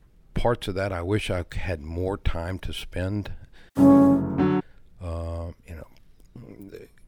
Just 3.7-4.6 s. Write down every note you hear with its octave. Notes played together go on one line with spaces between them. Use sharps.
G1 F#2 C#3 E3 A3 C#4
D3 F#3